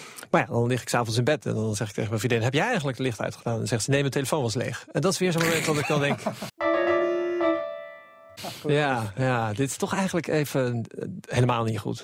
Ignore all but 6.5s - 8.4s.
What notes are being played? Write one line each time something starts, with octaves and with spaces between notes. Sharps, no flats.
E4 D5 E5
F4 C#5 D#5
F4 D5 E5
F4
E4 D5 E5